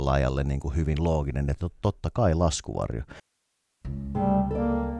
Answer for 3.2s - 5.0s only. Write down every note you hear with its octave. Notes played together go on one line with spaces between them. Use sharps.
C#2
C3 G3 A3 G#4
A#3 A4 D5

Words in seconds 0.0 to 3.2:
tallaajalle niin kuin hyvin looginen, että totta kai laskuvarjo,